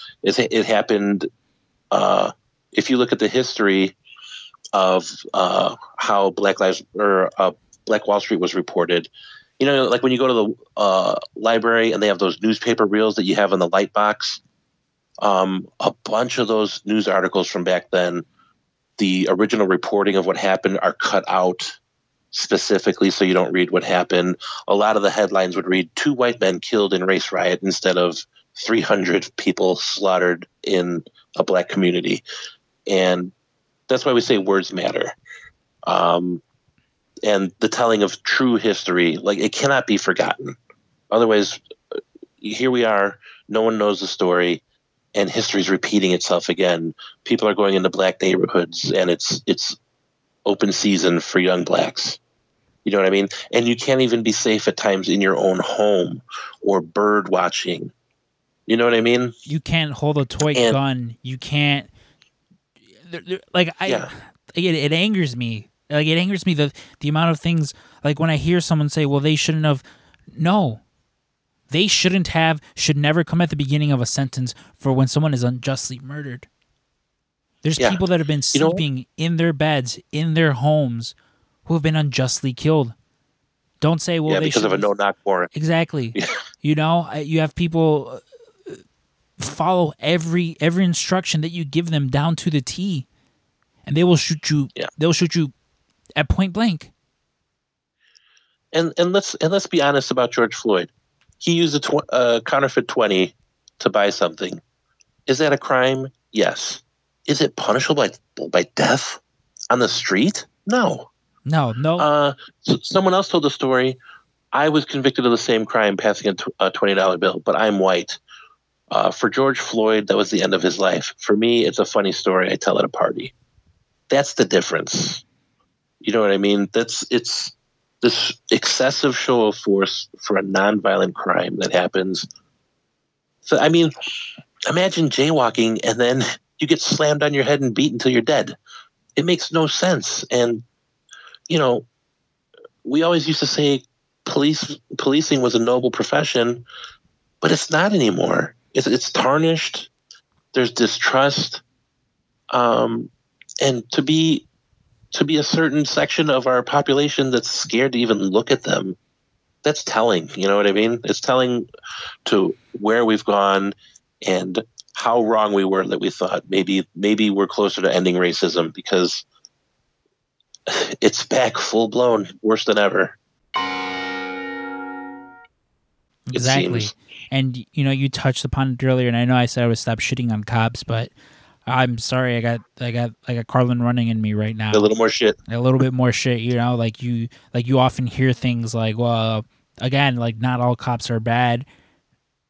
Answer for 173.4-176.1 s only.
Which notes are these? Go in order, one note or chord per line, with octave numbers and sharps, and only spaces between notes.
B2 C#4 A#4 F#5 A#5 C6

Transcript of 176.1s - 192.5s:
Exactly. And you know, you touched upon it earlier, and I know I said I would stop shitting on cops, but I'm sorry. I got I got I got Carlin running in me right now. A little more shit. a little bit more shit you know like you like you often hear things like well again like not all cops are bad